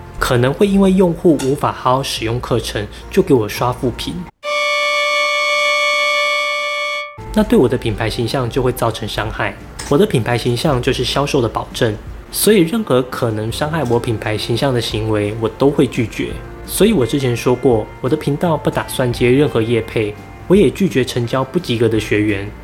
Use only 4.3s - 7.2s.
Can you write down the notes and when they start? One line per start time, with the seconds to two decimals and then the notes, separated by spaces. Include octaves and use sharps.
4.45 D5 C#6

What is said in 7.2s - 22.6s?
那对我的品牌形象就会造成伤害。我的品牌形象就是销售的保证，所以任何可能伤害我品牌形象的行为，我都会拒绝。所以我之前说过，我的频道不打算接任何业配，我也拒绝成交不及格的学员，